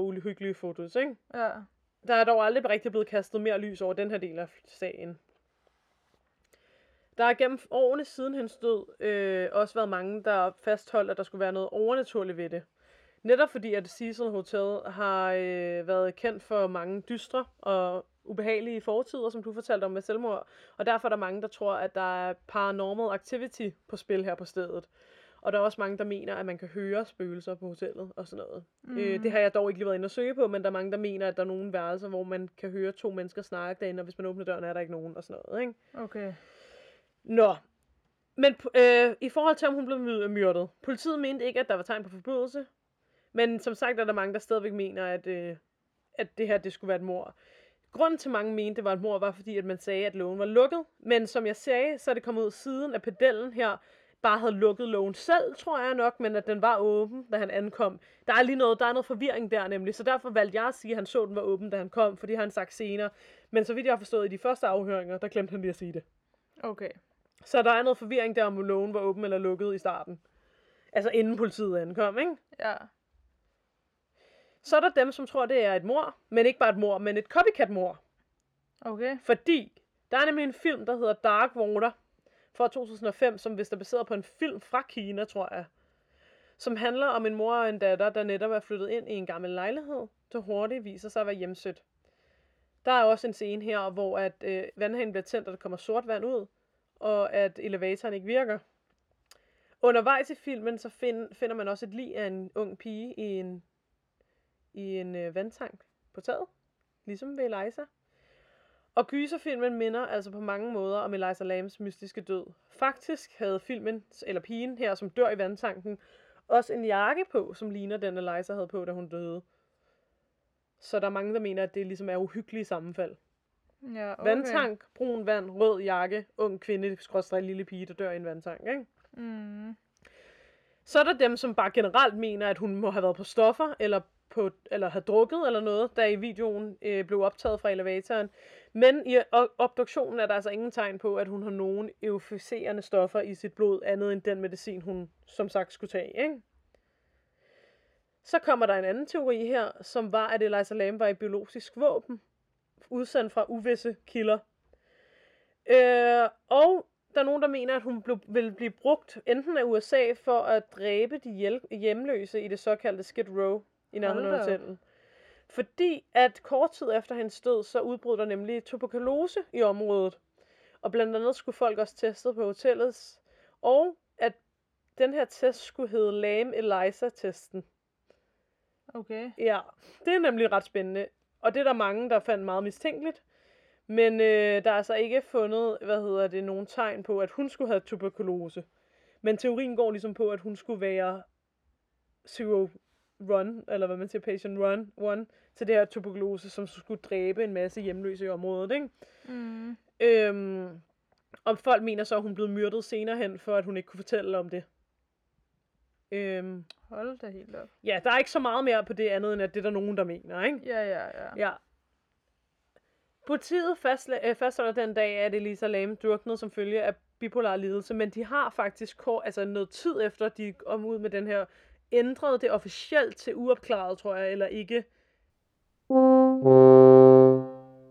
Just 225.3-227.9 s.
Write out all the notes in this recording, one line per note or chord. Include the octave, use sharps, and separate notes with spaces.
C4
C3